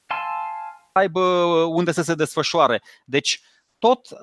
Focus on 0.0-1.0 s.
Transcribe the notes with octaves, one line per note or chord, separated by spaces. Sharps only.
F5 G#5 A5 C6 E6